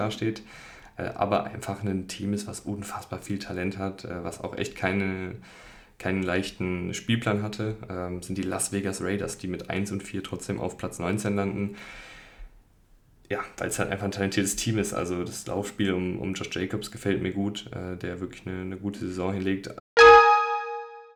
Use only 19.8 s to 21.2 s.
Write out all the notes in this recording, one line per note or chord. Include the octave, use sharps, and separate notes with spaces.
A#4 G#5 D#6